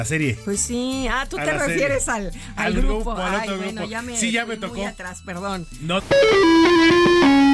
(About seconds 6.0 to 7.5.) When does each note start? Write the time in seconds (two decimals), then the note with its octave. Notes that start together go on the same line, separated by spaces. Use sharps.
6.12 C#5
6.22 A4
6.33 G4
6.43 E4
6.65 F4
6.75 E4
6.91 F4
7.07 F4
7.22 C#4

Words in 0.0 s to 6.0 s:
serie. Pues sí. Ah, tú A te refieres al, al, Al grupo. grupo, al Ay, otro bueno, grupo. ya me, Sí, ya me tocó. atrás, perdón. No,